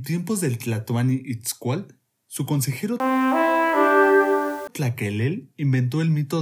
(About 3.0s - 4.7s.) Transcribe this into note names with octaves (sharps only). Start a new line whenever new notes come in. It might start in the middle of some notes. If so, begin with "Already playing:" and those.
Already playing: C4
E4
D4 G4